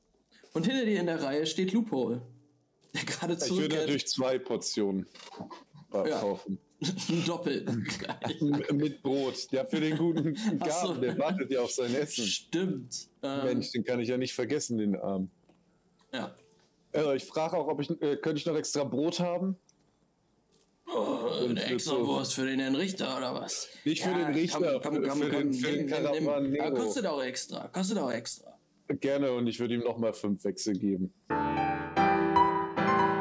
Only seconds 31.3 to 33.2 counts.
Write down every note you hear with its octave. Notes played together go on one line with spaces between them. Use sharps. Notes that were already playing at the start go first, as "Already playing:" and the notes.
Already playing: E2 D3 A3
G5
F2 E3 G3 G5
B5
A2 E3 G3
C6
B5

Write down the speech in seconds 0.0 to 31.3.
und hinter dir in der Reihe steht Loophole, der gerade Ich würde zurück natürlich zwei Portionen Ja. kaufen. doppelt. M- Mit Brot. Ja, für den guten Ach so. Der wartet ja auf sein Essen. Stimmt. Ähm, Mensch, den kann ich ja nicht vergessen, den Arm. Ja. Äh, ich frage auch, ob ich, äh, könnte ich noch extra Brot haben? Oh, eine Und extra so- Wurst für den Herrn Richter oder was? Nicht für den Richter, Komm, komm, für- komm, für komm, den- für den nimm. Ja, kostet auch extra. Kostet auch extra. Gerne und ich würde ihm noch mal fünf Wechsel geben.